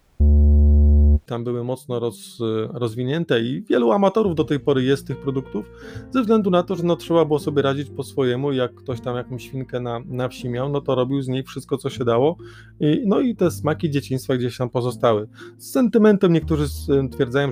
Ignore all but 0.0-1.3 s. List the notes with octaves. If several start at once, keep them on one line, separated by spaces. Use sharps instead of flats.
D2